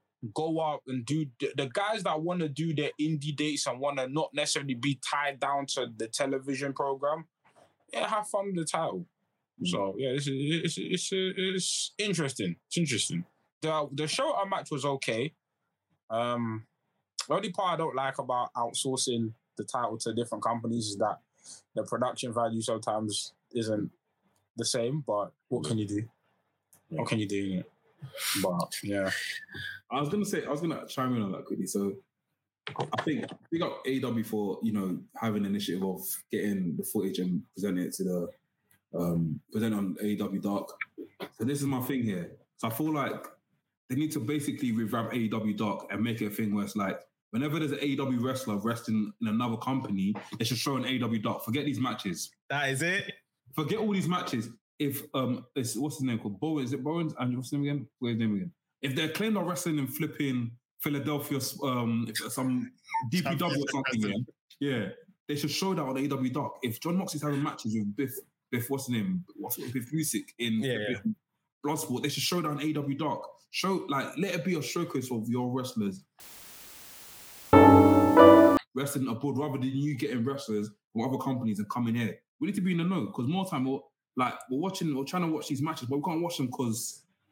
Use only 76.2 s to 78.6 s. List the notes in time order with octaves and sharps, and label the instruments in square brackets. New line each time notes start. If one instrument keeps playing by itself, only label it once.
[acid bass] G2 [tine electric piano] C#4 D#4 [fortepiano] A4
[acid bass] E4 [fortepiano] B4 D5